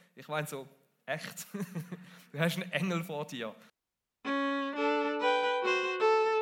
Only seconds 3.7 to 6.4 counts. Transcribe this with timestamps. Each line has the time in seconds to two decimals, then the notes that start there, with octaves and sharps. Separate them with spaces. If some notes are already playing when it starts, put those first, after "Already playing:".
4.25 C#4
4.76 D4 A4
5.20 B4 G5
5.63 F#4 C5
6.00 A4